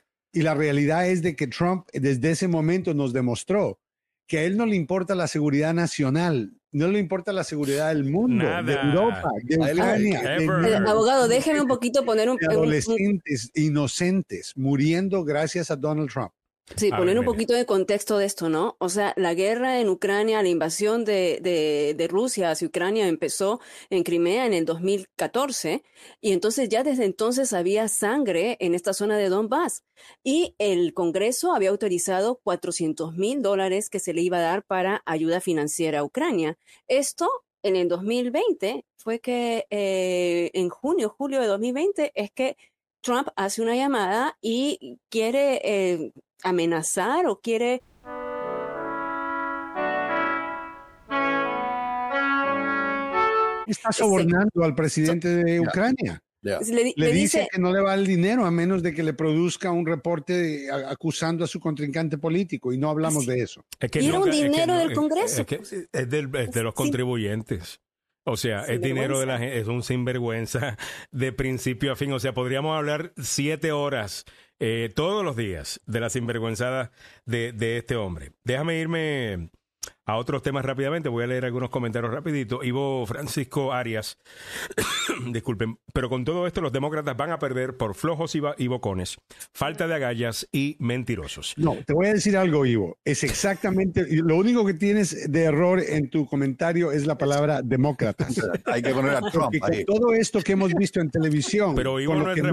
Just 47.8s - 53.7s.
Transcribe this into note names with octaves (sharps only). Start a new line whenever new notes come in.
B3 D4
F#2 D3 F#3 A3
C#4 E4
B2 F#3 A3 D4 F#4
C#4 E4
A2 E3 A3 C#4
B3
C#4
A2 G3 C#4
F#4 A4